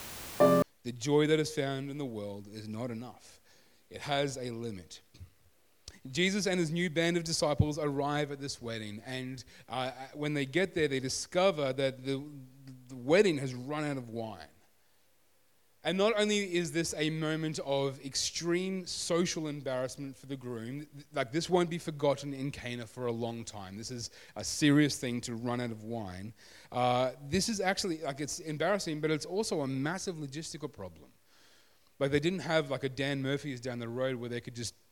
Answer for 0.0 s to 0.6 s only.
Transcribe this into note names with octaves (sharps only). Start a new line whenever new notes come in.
C3 F3 G#3 D5